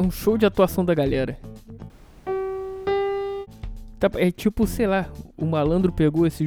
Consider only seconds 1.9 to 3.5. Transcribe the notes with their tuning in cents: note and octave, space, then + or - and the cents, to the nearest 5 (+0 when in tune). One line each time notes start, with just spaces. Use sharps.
G4 -45
G4 +20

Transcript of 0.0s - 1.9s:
um show de atuação da galera.